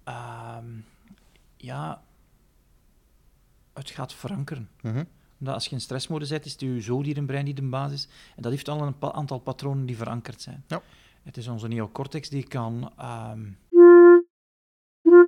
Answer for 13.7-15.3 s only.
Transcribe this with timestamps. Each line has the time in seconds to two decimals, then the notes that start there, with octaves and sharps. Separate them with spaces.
13.73 F4
15.05 E4
15.10 F4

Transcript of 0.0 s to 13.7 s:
Uh, ja... Het gaat verankeren. Mm -hmm. Omdat als je in stressmode zit, is het je zoodierenbrein die de basis. En dat heeft al een pa aantal patronen die verankerd zijn. Ja. Het is onze neocortex die kan